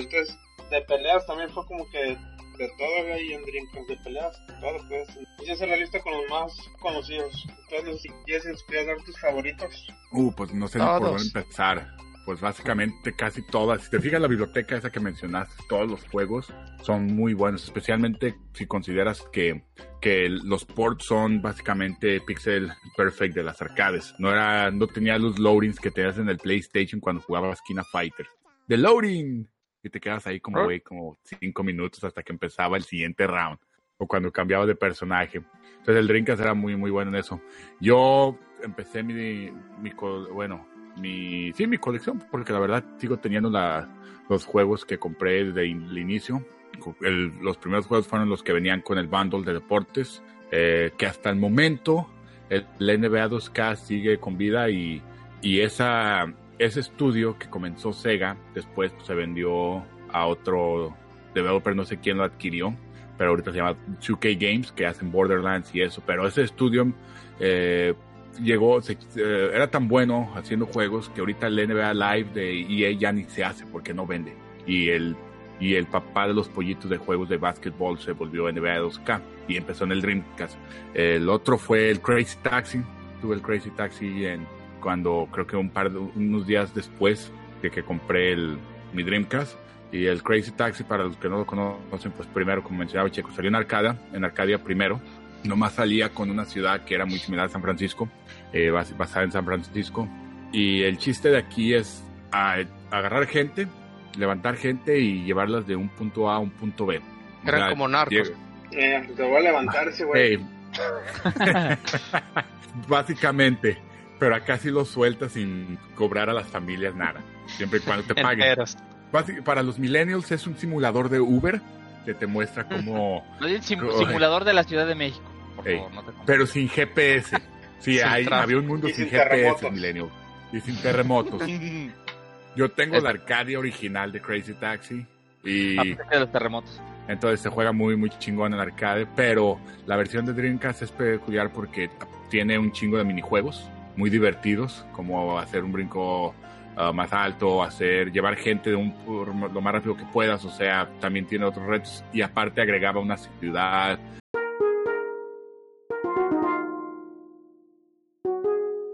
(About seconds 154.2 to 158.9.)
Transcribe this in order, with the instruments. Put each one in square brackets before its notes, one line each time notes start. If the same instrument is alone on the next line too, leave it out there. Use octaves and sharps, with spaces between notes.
[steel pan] A#4
G#4
A#4
A#4
F4
F#4
D#4
F4
F#4
G#4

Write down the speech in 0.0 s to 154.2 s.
Entonces, de peleas también fue como que de todo había ahí en Dreamcast, de peleas, todo pues. Y esa es la lista con los más conocidos. Entonces, si ¿nos quieres dar tus favoritos? Uh, pues no sé ni por Todos. dónde empezar. Pues básicamente casi todas. Si te fijas la biblioteca esa que mencionaste, todos los juegos son muy buenos, especialmente si consideras que, que los ports son básicamente pixel perfect de las arcades. No era, no tenía los loadings que tenías en el PlayStation cuando jugabas Kina Fighter. ¡The loading! Y te quedas ahí como, güey, como cinco minutos hasta que empezaba el siguiente round. O cuando cambiaba de personaje. Entonces el Dreamcast era muy, muy bueno en eso. Yo empecé mi, mi bueno, mi, sí, mi colección, porque la verdad sigo teniendo la, los juegos que compré desde el inicio. El- los primeros juegos fueron los que venían con el bundle de deportes, eh, que hasta el momento el, NBA 2K sigue con vida y, y esa, ese estudio que comenzó Sega, después pues, se vendió a otro developer, no sé quién lo adquirió, pero ahorita se llama 2K Games, que hacen Borderlands y eso, pero ese estudio eh, llegó, se- eh, era tan bueno haciendo juegos que ahorita el NBA Live de EA ya ni se hace porque no vende. Y el, y el papá de los pollitos de juegos de básquetbol se volvió NBA 2K y empezó en el Dreamcast. El otro fue el Crazy Taxi. Tuve el Crazy Taxi en, cuando creo que un par de, unos días después de que compré el, mi Dreamcast. Y el Crazy Taxi, para los que no lo conocen, pues primero, como mencionaba Checo, salió en Arcadia, en Arcadia primero. Nomás salía con una ciudad que era muy similar a San Francisco, eh, bas- basada en San Francisco. Y el chiste de aquí es a- agarrar gente, levantar gente y llevarlas de un punto A a un punto B. O Eran sea, como narcos. Eh, te voy a levantarse, güey. Ey. Básicamente, pero acá sí lo sueltas sin cobrar a las familias nada, siempre y cuando te paguen. Para los millennials es un simulador de Uber que te muestra cómo, el sim- simulador de la Ciudad de México. Por favor, no te pero sin GPS. Sí, Sin hay, había un mundo sin, sin GPS, terremotos. millennial. Y sin terremotos. Yo tengo la Arcadia original de Crazy Taxi y Aparte de los terremotos. entonces se juega muy muy chingón en arcade, pero la versión de Dreamcast es peculiar porque tiene un chingo de minijuegos muy divertidos, como hacer un brinco ah, más alto, hacer llevar gente de un lo más rápido que puedas, o sea, también tiene otros retos y aparte agregaba una ciudad